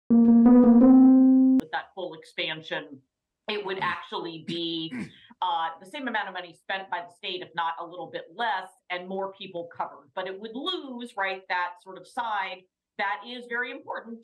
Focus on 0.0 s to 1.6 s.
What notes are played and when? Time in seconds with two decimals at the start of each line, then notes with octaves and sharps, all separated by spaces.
0.10 A#3
0.28 A#3
0.46 B3
0.64 A#3
0.81 C4